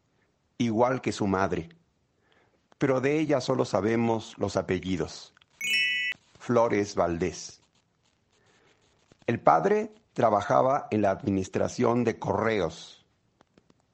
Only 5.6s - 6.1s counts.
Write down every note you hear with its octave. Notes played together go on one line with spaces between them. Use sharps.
B6 C#7 D#7 E7 F#7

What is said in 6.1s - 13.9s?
Flores Valdés. El padre trabajaba en la administración de correos